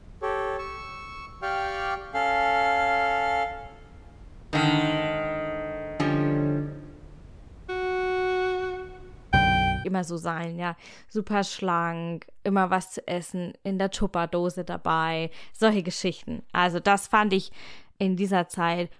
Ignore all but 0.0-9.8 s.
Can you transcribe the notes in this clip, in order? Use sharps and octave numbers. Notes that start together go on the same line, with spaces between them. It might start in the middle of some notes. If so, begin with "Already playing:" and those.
G4 A4 C#5
C#6 E6
G4 D5 F5 G5 C#6 F6
C#4 A4 F5
G#2 D3 D#3
D3 F3 G3 C#4
F#4
B1 F#2 D3 G5